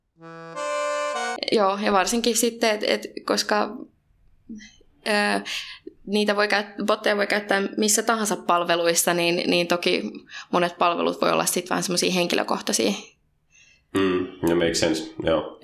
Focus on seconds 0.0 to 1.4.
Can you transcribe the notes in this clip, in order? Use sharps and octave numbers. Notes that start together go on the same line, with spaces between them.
E3
D4 C5 D5
A#3 C5 F#5